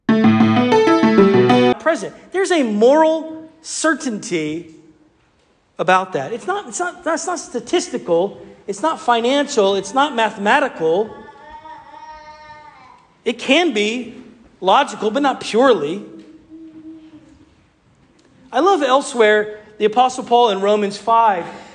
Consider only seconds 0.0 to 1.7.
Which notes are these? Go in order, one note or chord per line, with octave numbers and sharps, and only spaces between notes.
A3
A2
A2
B3
A4
E4
A3
G3
B2
B3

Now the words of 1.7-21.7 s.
present. There's a moral certainty about that. It's not, it's not, that's not statistical, it's not financial, it's not mathematical. It can be logical, but not purely. I love elsewhere the Apostle Paul in Romans 5.